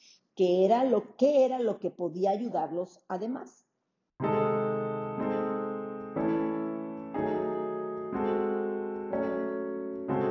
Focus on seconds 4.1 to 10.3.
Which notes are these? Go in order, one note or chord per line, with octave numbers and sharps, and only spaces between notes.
C3 D#3 G#3 D#4 A4
G#3 C4 D#4 A4
E3 A3 C#4 E4 A4
D#3 F#3 A3 D#4 G#4
G#3 C4 F#4 A4
F#3 A3 C#4
C#3 G#3 C4 F#4 A4